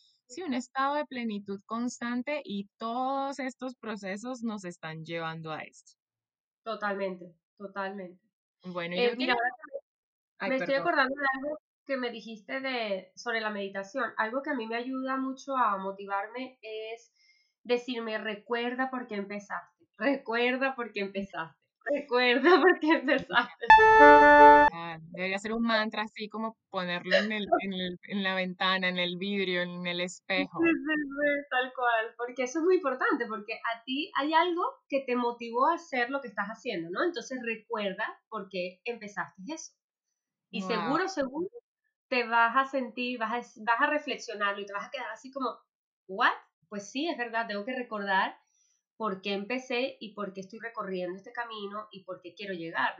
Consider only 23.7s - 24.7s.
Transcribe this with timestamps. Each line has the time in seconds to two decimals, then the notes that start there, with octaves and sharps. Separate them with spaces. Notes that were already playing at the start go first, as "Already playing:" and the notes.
Already playing: A5
23.79 A4
24.00 D4
24.20 D4
24.39 A4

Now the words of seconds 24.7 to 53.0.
Ah, debería ser un mantra así como ponerlo en, el, en, la ventana, en el vidrio, en el espejo. Tal cual, porque eso es muy importante, porque a ti hay algo que te motivó a hacer lo que estás haciendo, ¿no? Entonces recuerda por qué empezaste eso. Y seguro, seguro, te vas a sentir, vas a, vas a reflexionarlo y te vas a quedar así como, ¿what? Pues sí, es verdad, tengo que recordar por qué empecé y por qué estoy recorriendo este camino y por qué quiero llegar,